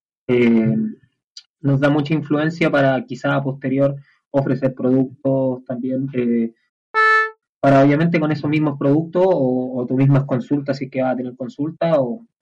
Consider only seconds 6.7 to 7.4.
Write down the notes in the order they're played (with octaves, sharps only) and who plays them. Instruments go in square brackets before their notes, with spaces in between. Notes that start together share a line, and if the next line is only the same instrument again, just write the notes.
[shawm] A4